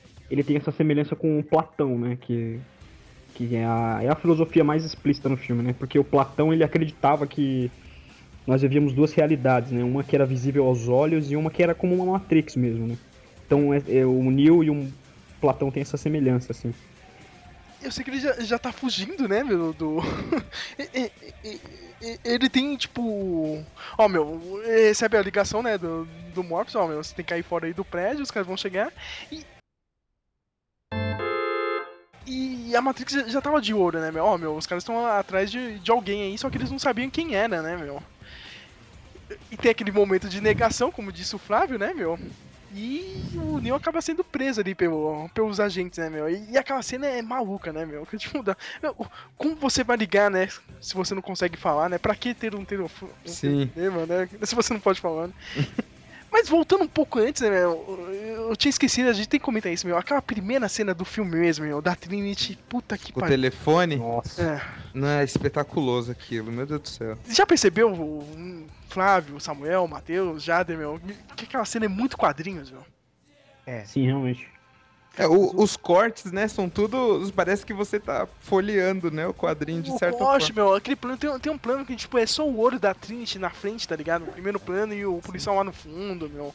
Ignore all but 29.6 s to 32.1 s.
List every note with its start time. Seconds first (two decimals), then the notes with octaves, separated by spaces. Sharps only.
30.92 G2 A3 C5 A5
31.19 F4 G#4 A4 C5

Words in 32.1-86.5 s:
e a Matrix já, tava de olho, né, meu, ó, meu, os caras estão atrás de, de alguém aí, só que eles não sabiam quem era, né, meu. E tem aquele momento de negação, como disse o Flávio, né, meu, e o Neo acaba sendo preso ali pelo, pelos agentes, né, meu? E, e aquela cena é maluca, né, meu? Que, tipo, dá, como você vai ligar, né? Se você não consegue falar, né? Pra que ter um telefone? Um Sim. telefonema, né? Se você não pode falar, né? Mas voltando um pouco antes, né, meu? Eu tinha esquecido, a gente tem que comentar isso, meu. Aquela primeira cena do filme mesmo, meu, da Trinity, puta que O pariu. telefone. Nossa. É. Não é espetaculoso aquilo, meu Deus do céu. Já percebeu, o hum, Flávio, Samuel, Matheus, Jader, meu? Que aquela cena é muito quadrinhos, meu. Sim, realmente. É, o- os cortes, né, são tudo. Parece que você tá folheando, né, o quadrinho de O certa forma. meu, aquele plano tem, tem um plano que tipo, é só o olho da Trinity na frente, tá ligado? No primeiro plano e o policial lá no fundo, meu.